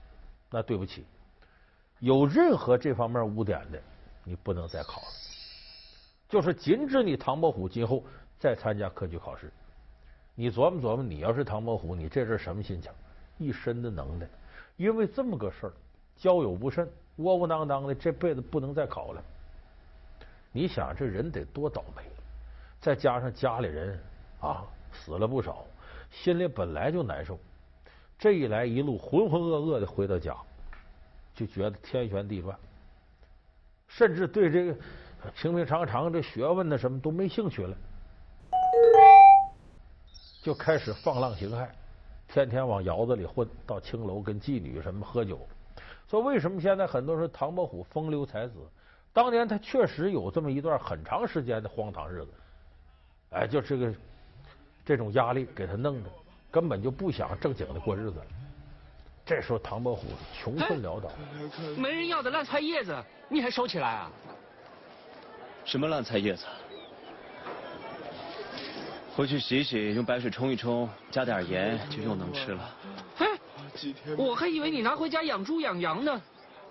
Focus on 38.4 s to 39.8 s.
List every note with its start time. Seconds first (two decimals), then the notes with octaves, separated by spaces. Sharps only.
38.53 F#5
38.63 F#5
38.73 A#4
38.83 A4
38.94 G5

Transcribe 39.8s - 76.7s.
就开始放浪形骸，天天往窑子里混，到青楼跟妓女什么喝酒。说为什么现在很多人说唐伯虎风流才子？当年他确实有这么一段很长时间的荒唐日子，哎，就这个这种压力给他弄的，根本就不想正经的过日子了。这时候，唐伯虎穷困潦倒，没人要的烂菜叶子，你还收起来啊？什么烂菜叶子？回去洗洗，用白水冲一冲，加点盐，就又能吃了。哎，我还以为你拿回家养猪养羊呢。